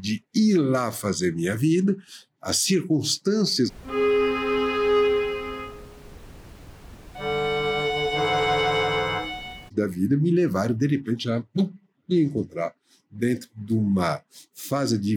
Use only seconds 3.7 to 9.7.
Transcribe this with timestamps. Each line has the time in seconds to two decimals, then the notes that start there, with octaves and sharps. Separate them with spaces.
3.87 C4 G#4
7.18 D3 G3 F#5
8.15 G#2 E3 C5